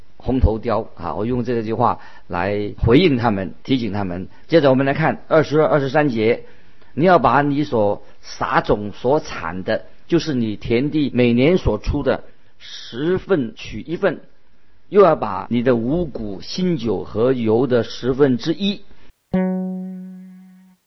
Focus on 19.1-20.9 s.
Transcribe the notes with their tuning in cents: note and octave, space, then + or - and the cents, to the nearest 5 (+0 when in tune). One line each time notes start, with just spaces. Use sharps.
F#3 +5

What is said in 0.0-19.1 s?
红头雕。啊，我用这句话来回应他们，提醒他们。接着我们来看二十二、二十三节：你要把你所撒种所产的，就是你田地每年所出的十份取一份；又要把你的五谷、新酒和油的十分之一。